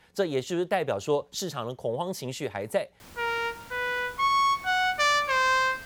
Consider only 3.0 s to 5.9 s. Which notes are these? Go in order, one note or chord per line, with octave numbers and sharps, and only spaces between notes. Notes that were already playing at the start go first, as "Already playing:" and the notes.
A#4
B4
C#6
F#5
D5
C5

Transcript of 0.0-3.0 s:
这也是不是代表说市场的恐慌情绪还在？